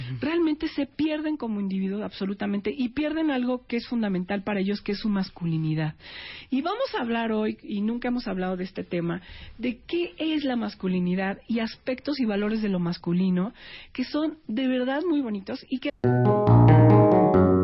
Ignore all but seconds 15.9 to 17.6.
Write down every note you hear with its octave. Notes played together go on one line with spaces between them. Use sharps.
B2
G#3
A#1
D#3
G#3
F#3
F#2